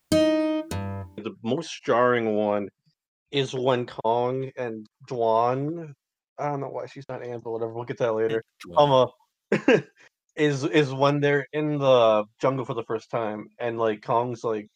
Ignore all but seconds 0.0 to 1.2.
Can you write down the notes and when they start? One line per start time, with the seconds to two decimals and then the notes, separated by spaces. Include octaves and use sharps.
0.12 D#4
0.71 G2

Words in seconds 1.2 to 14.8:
The most jarring one is when Kong and Dwan. I don't know why she's not Anne, but whatever. We'll get to that later. Um, uh, is is when they're in the jungle for the first time, and like Kong's like